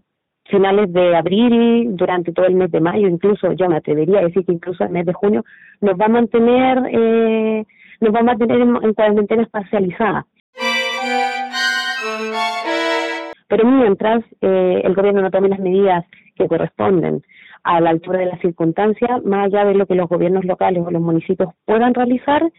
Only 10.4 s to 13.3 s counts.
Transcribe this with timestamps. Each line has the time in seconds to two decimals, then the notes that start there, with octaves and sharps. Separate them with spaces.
10.59 A#3 C5 B5 D6 B6
10.99 B3 G5 D7
11.52 F#5 C6 F#6 G6 A#6
11.97 A3 E6
12.34 F5 A5 C#6
12.65 E4 A#4 D5 E5 F#5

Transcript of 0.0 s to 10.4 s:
finales de abril, durante todo el mes de mayo, incluso yo me atrevería a decir que incluso el mes de junio, nos va a mantener, eh, nos va a mantener en, en cuarentena parcializada.